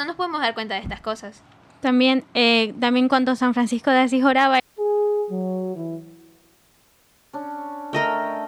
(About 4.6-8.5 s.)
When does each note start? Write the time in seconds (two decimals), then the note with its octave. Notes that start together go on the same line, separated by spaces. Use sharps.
4.79 G#4
5.30 F#3
5.75 E3
7.33 C#4 D4
7.93 A3 A#4 D#5 G5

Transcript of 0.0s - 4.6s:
no nos podemos dar cuenta de estas cosas. También, eh, también cuando San Francisco de Asís oraba,